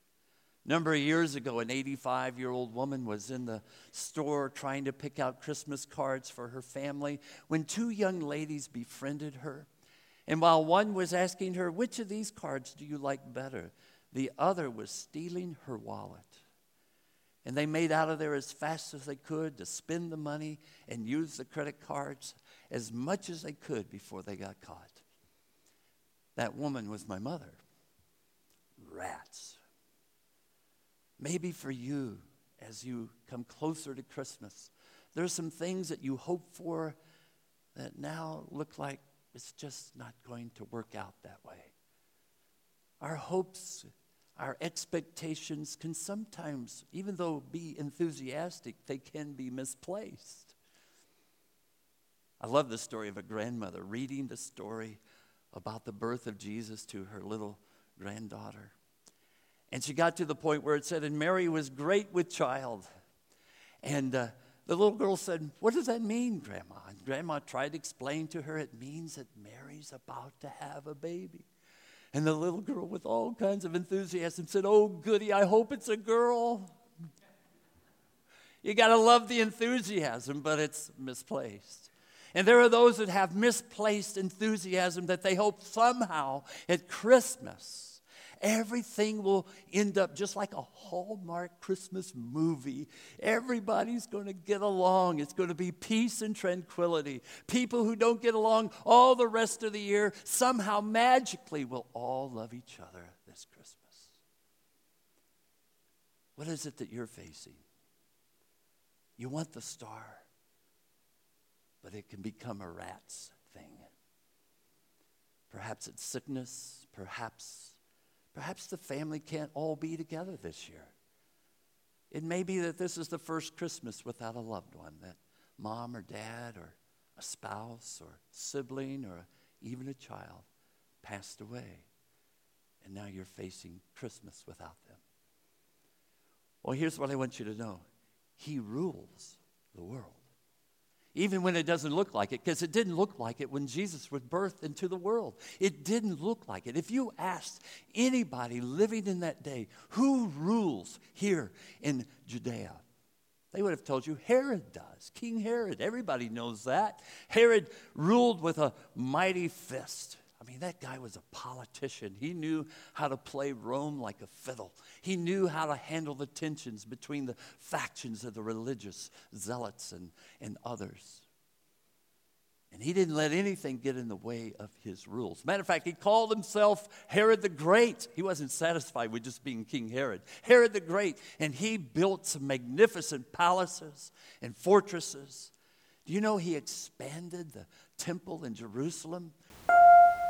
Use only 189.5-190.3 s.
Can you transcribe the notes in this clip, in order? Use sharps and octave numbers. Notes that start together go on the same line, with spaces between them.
F5